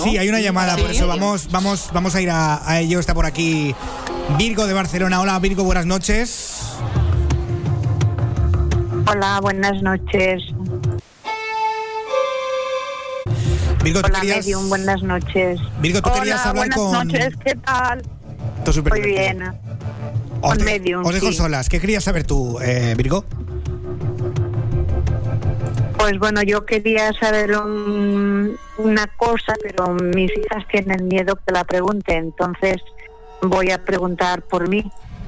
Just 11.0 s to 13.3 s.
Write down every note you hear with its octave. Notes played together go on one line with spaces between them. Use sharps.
A4
C5 C#5 D6